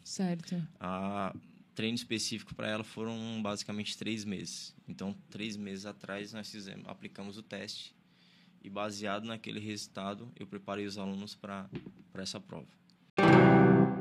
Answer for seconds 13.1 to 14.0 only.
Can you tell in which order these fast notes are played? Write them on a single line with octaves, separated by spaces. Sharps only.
G3 E3 C3 F#3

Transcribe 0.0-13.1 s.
Certo. A treino específico para ela foram basicamente três meses. Então, três meses atrás, nós fizemos, aplicamos o teste e, baseado naquele resultado, eu preparei os alunos para essa prova.